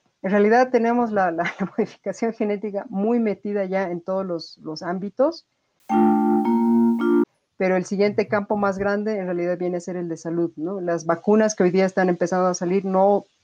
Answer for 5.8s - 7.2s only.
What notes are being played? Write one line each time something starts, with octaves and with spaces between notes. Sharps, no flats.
A3 D4 F4 G5
A#3 F4
A#3 D4 F4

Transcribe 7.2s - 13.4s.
pero el siguiente campo más grande en realidad viene a ser el de salud, ¿no? Las vacunas que hoy día están empezando a salir no,